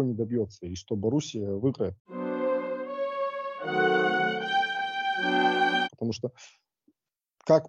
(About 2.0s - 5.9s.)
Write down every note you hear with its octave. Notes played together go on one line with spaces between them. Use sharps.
F#3 B3 D4 C5
C#5
D#3 F#3 A3 C4 F#5
G5
G5
F#3 B3 D4